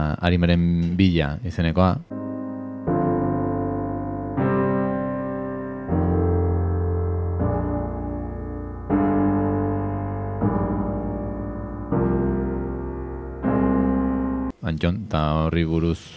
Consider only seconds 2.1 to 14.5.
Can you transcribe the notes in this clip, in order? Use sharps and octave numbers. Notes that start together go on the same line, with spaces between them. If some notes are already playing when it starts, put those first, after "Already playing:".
Already playing: G#2 G3 C4 D#4
G1 G2 D3 F3 C4
C3 G3 C4
F1 F2 D#3
A#1 A#2 G#3 D4
G1 G2 D3 G#3
A#1 G#2 G3 A#3
C2 C3 F3 A#3
C2 A#2 G#3 C4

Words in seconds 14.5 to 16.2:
Antxon, eta horri buruz